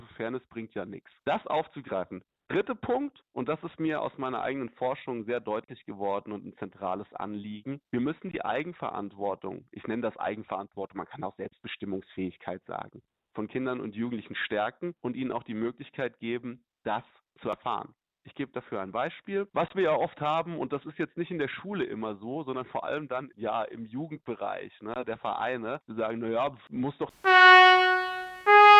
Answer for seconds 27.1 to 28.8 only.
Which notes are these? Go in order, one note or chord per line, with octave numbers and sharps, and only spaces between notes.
F#4
G#4